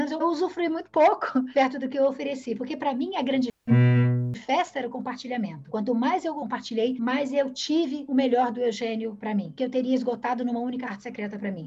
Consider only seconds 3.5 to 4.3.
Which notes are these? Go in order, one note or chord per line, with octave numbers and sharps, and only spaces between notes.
B2